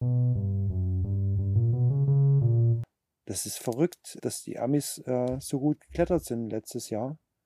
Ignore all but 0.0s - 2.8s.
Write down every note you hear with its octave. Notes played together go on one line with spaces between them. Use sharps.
B2
G2
F#2
G2
G2
A#2
B2
C#3
C#3
A#2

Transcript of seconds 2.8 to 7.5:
Das ist verrückt, dass die Amis äh, so gut geklettert sind letztes Jahr.